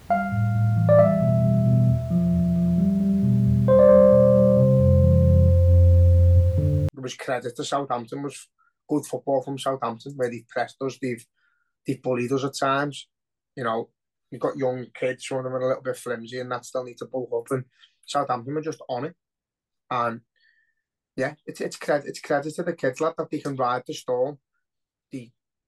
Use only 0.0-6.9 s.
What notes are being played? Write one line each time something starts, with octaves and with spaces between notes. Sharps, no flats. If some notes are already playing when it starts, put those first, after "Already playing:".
G3 F5
A2
A2
E3
D5
G3 E5
B2
G3
B2
E2
F3
E2
F3
G3
G3
B2
E2
G3 C5
D5
G3 C5
B2
G3
C3
F2
E3
F2
F2
F2
F2
F2
G2
D3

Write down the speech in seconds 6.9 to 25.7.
was credit to Southampton was good football from Southampton where they've pressed us, they've they've bullied us at times. You know, you've got young kids, some them are a little bit flimsy and that still need to bulk up. And Southampton were just on it. And yeah, it's it's credit it's credit to the kids lad that they can ride the storm. They